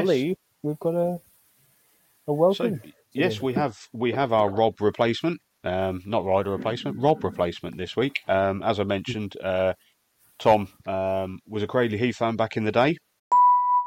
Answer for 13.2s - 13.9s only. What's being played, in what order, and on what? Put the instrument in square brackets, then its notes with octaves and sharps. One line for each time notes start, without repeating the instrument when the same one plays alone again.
[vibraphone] B5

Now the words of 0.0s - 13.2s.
believe we've got a a So welcome. yes, we have we have our Rob replacement, um, not rider replacement, Rob replacement this week. Um, as I mentioned, uh, Tom um, was a Cradley Heath fan back in the day